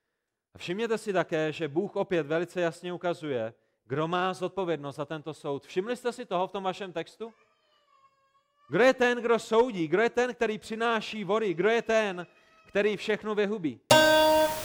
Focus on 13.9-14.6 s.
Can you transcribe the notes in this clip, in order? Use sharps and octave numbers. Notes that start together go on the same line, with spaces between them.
D#4